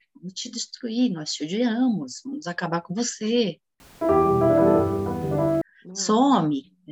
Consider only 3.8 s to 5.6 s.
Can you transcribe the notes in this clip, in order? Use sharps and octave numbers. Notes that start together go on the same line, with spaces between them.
E4
E2 G4
B2 G3
E2 E4
D4
E3 G3 B3
A4
G2 G4
G3
E2 B3
D3 G3
D4
E4